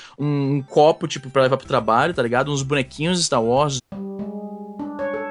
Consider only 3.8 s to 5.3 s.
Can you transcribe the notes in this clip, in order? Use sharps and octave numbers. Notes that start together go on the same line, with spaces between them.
G3
G#3
D4
C#5
A4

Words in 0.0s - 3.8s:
um, copo, tipo, pra levar pro trabalho, tá ligado? Uns bonequinhos de Star Wars.